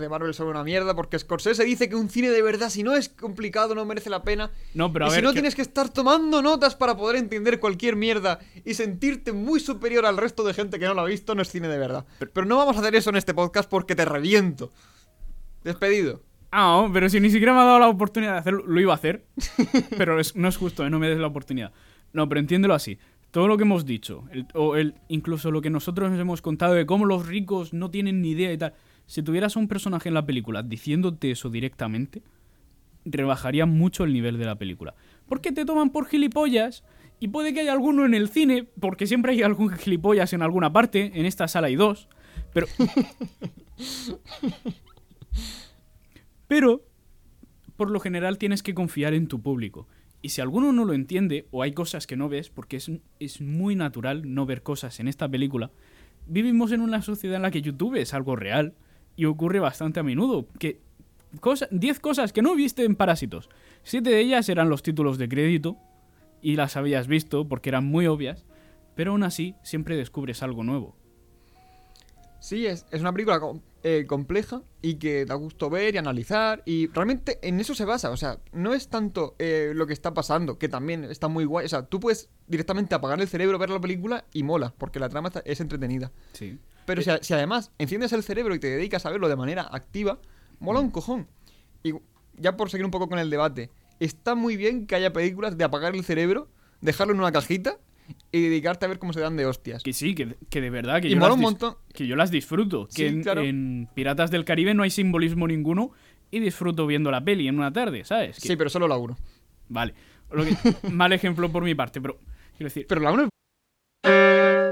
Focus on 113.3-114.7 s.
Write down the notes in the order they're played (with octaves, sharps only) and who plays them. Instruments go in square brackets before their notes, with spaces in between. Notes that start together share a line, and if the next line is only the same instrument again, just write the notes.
[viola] G3 [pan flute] C#5